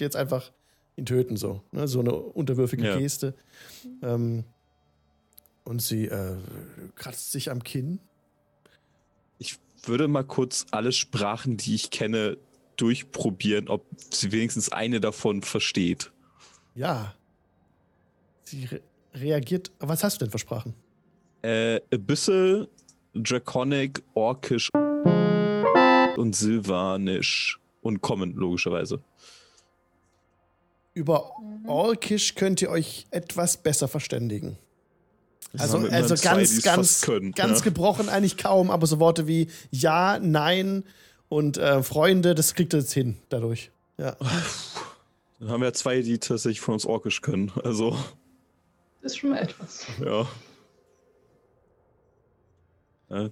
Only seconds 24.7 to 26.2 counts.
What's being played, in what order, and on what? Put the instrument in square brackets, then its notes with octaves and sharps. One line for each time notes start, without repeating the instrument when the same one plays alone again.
[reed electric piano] D4
[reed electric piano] D3 F3 [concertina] G#3
[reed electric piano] A#4 C#5 C6
[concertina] C4 A5 B5 [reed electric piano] F4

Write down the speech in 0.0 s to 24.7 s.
jetzt einfach ihn töten, so. Ne? So eine unterwürfige Ja. Geste. Ähm, und sie äh, kratzt sich am Kinn. Ich würde mal kurz alle Sprachen, die ich kenne, durchprobieren, ob sie wenigstens eine davon versteht. Ja. Sie re reagiert. Was hast du denn versprochen? Äh, Abyssal, Draconic, Orkisch